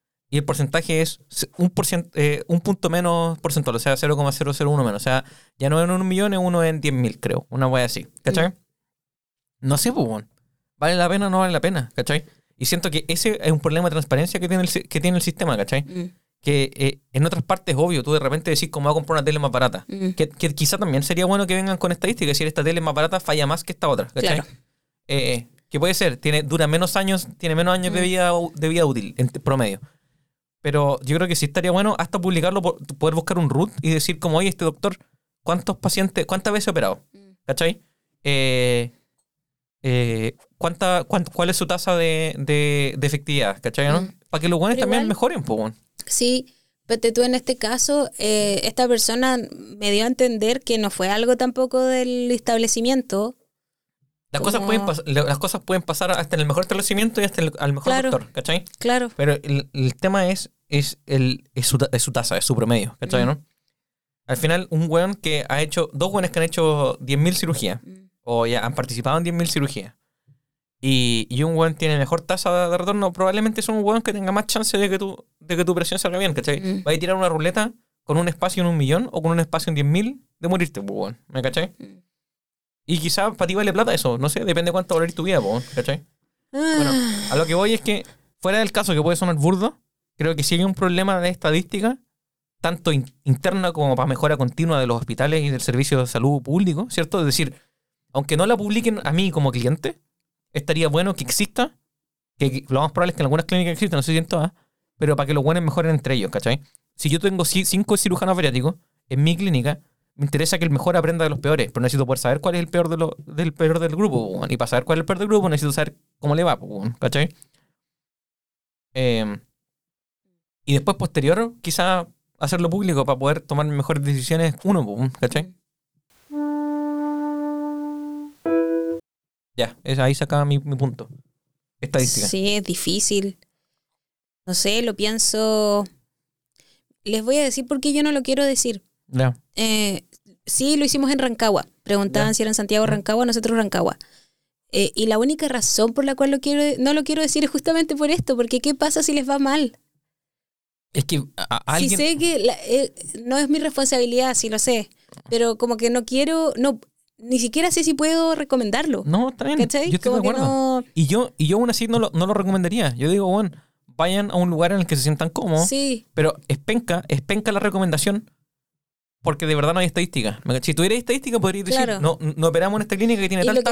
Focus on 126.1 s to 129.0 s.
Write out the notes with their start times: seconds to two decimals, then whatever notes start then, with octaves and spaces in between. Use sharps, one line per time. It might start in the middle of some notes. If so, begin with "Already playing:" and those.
126.30 D4
128.46 E4 B4